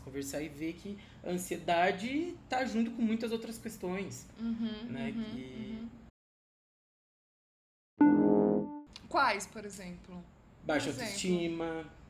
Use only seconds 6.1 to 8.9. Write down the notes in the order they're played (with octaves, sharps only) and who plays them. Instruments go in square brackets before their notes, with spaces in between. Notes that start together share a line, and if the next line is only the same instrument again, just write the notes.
[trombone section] G#1 E2 G#2 [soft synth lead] D4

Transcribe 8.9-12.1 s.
Quais, por exemplo? baixa exemplo. autoestima,